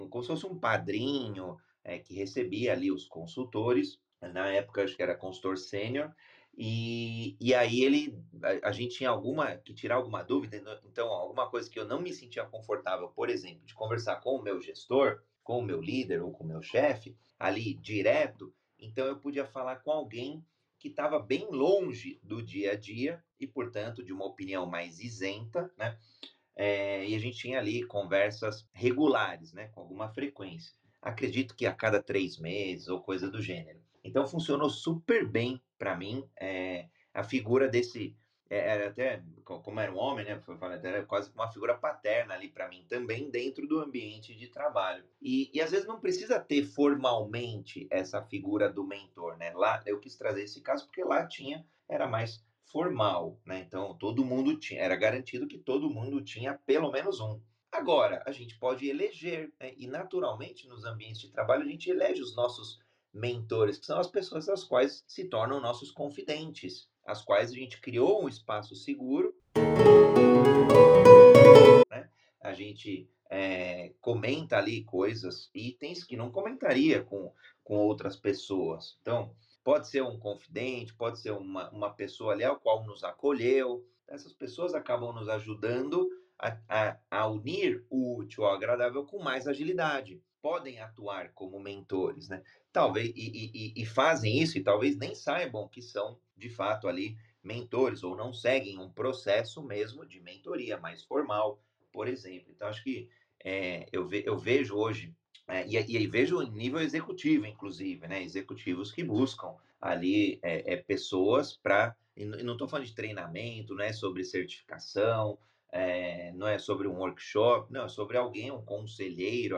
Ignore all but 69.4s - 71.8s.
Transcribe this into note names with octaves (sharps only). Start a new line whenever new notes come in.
D#2 A4
F#3 A4
G#4
D#2
B3 F#4
C#3
G#4
D#2
C#5
D#2 B4
F#3
B4
B3
C#3 C#5
B4
B3 A4
B4